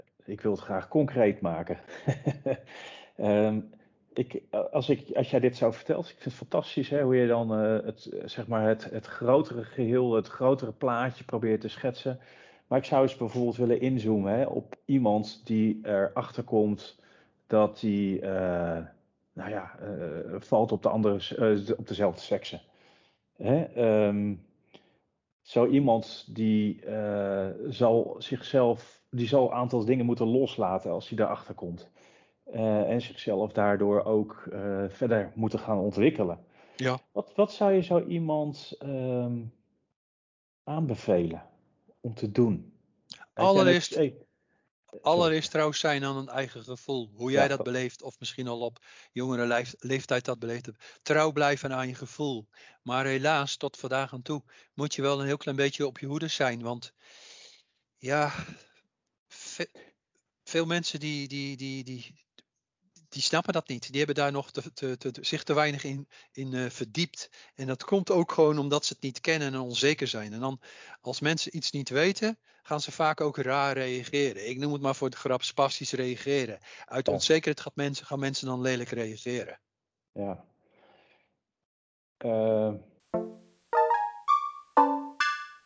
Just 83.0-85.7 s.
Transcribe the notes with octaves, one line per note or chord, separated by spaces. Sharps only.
F3 A3
A#4 D#5 A5
G#5 A#5
C#6 D6
C#4 B4 C5 D5 A5
D6 F#6 G#6 A6 C7 E7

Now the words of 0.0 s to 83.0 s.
Ik wil het graag concreet maken. um, ik, als, ik, als jij dit zou vertelt, ik vind het fantastisch hè, hoe je dan uh, het, zeg maar het, het grotere geheel, het grotere plaatje probeert te schetsen. Maar ik zou eens bijvoorbeeld willen inzoomen hè, op iemand die erachter komt dat hij, uh, nou ja, uh, valt op, de andere, op dezelfde sekse. Hè? Um, zo iemand die zal zichzelf, die zal een aantal dingen moeten loslaten als hij daarachter komt. Uh, en zichzelf daardoor ook uh, verder moeten gaan ontwikkelen. Ja. Wat, wat zou je zo iemand um, aanbevelen om te doen? Allereerst, Allereerst trouwens zijn aan een eigen gevoel. Hoe jij dat beleeft, of misschien al op jongere leeftijd dat beleefd hebt. Trouw blijven aan je gevoel. Maar helaas, tot vandaag aan toe, moet je wel een heel klein beetje op je hoede zijn. Want ja, veel mensen die, die, die, die, die snappen dat niet. Die hebben daar nog te, te, te, zich te weinig in, in uh, verdiept. En dat komt ook gewoon omdat ze het niet kennen en onzeker zijn. En dan, als mensen iets niet weten, gaan ze vaak ook raar reageren. Ik noem het maar voor de grap spastisch reageren. Uit onzekerheid gaat mensen, gaan mensen dan lelijk reageren. Ja. Uh,